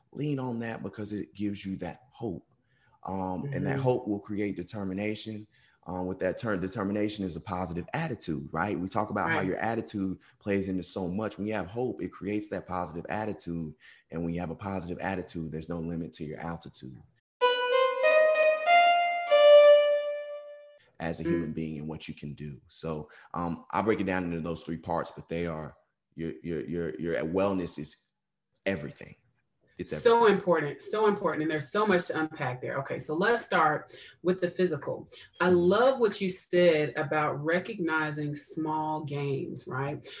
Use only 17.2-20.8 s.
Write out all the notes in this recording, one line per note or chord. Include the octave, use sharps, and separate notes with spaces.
B4
C5
D#5
D#5
F5
D5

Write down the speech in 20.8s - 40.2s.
as a mm. human being and what you can do. So um, i'll break it down into those three parts but they are your your your your wellness is everything it's so important, so important. And there's so much to unpack there. Okay, so let's start with the physical. I love what you said about recognizing small gains, right?